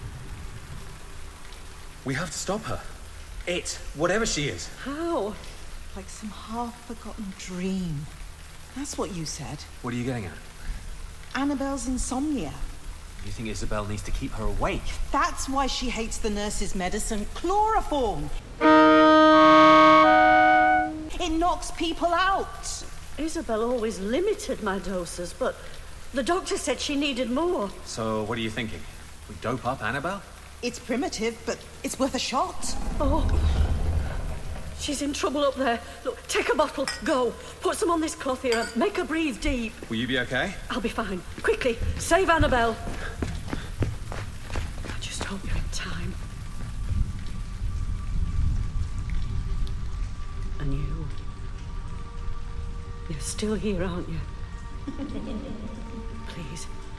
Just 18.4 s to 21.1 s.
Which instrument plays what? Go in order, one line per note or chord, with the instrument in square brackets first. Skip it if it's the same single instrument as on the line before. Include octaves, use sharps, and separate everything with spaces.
[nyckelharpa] D#4 [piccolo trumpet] A#4
[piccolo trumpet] C#6
F#5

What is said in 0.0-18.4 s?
We have to stop her. It, whatever she is. How? Like some half forgotten dream. That's what you said. What are you getting at? Annabelle's insomnia. You think Isabel needs to keep her awake? That's why she hates the nurse's medicine. Chloroform.